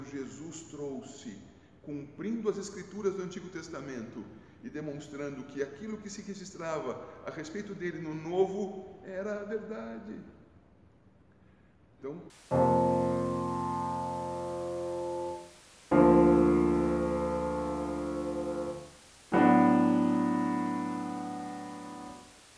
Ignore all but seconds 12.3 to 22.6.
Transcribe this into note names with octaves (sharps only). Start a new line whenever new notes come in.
F2 C3 F3 A#3
D2 D3 F3 A#3
A2 F#3 B3 D4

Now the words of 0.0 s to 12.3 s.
Jesus trouxe, cumprindo as Escrituras do Antigo Testamento e demonstrando que aquilo que se registrava a respeito dele no Novo era a verdade. Então,